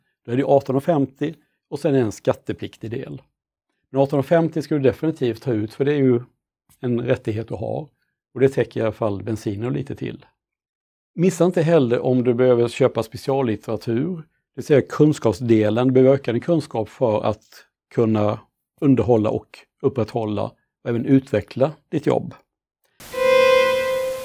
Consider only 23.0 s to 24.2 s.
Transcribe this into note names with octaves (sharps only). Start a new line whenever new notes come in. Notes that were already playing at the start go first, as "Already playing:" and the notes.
B4 C5